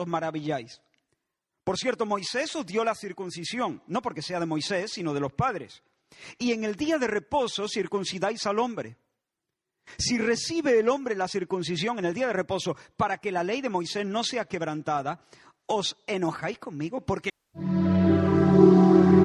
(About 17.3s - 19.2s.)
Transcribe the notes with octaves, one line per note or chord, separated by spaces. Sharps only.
F#2 D3 F#3 E4
G4
F#4
G4